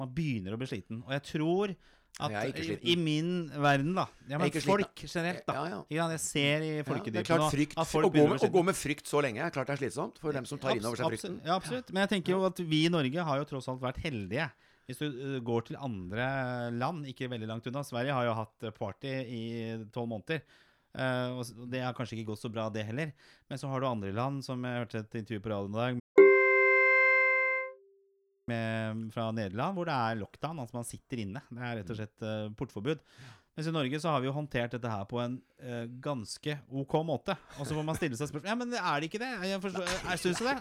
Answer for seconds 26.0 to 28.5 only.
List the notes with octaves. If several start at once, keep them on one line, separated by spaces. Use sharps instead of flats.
G4 C5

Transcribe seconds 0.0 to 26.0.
Man begynner å bli sliten. Og jeg tror at i, i min verden, da ja, men Folk sliten. generelt, da. Ja, ja. Jeg ser i folkedypet nå frykt, at folk å, gå med, å gå med frykt så lenge er klart det er slitsomt for dem som tar inn over seg frykten. Ja, absolutt. Men jeg tenker jo at vi i Norge har jo tross alt vært heldige. Hvis du uh, går til andre land, ikke veldig langt unna Sverige har jo hatt uh, party i tolv måneder. Eh, og det har kanskje ikke gått så bra, det heller. Men så har du andre land, som jeg hørte et intervju på radioen i dag